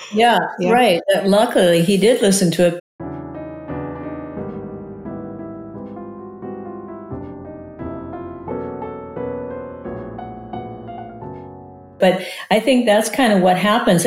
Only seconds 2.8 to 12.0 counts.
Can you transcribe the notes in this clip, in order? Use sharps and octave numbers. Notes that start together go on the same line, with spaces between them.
E2 C#3 F#3 B3 D4 E4
D#4
E2 C#3 F#3 B3 D4
D4
D#4
A1 G#2 D#3 G3 B3
A1 G#2 D#3 G3 B3 E4
E4
G#2 E3 G3 C4 E4
F4
F#4
G#2 E3 G3 C4 F#4
F4
E4
F#1 F2 C3 D4
D#4
F#1 F2 C3 E4
F4
E2 B2 F#3 A#3 C#4 A4
A4
E2 B2 F#3 A#3 C#4 B4
C5
A#1 A2 F#3 B3 C#5
F#5
A#1 A2 F#3 B3 F#5
F5
F#5
F5
F#2 C#3 F#3 B3 A5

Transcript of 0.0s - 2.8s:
Yeah, yeah, right. Luckily, he did listen to it.